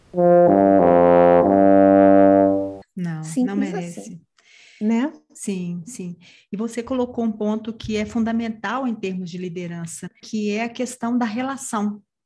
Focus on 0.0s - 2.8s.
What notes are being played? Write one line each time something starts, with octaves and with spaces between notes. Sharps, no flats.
F3
G2
F2
G2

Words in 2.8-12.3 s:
Não, Simples não merece. Assim, né? Sim, sim. E você colocou um ponto que é fundamental em termos de liderança, que é a questão da relação.